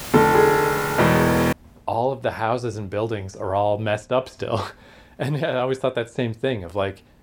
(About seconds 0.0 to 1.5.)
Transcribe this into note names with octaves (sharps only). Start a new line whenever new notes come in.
F1 F2 D3 A4
G#4
E1 E2 B2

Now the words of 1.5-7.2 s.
all of the houses and buildings are all messed up still. And I always thought that same thing of like,